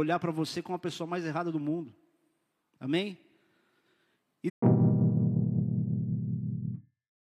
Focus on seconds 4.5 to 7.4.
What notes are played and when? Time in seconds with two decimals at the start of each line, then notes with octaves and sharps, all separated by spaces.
4.62 G#2 B2 D#3 E3 G3 A#3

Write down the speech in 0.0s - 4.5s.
olhar para você como a pessoa mais errada do mundo. Amém? E